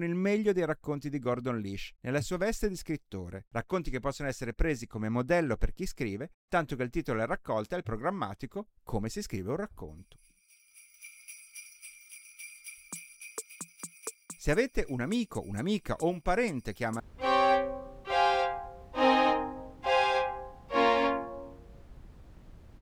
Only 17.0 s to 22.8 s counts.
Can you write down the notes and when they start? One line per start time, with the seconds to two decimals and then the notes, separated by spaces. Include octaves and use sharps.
17.20 C4 G4 C#5 G5
18.09 G4 C5 F5 G#5
18.96 C4 D#4 A#4 D#5 G#5
19.84 G4 C5 F5 G#5
20.72 A#3 C#4 F4 A#4 C#5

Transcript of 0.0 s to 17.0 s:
il meglio dei racconti di Gordon Lish, nella sua veste di scrittore. Racconti che possono essere presi come modello per chi scrive, tanto che il titolo è raccolta è il programmatico Come si scrive un racconto. Se avete un amico, un'amica o un parente che ama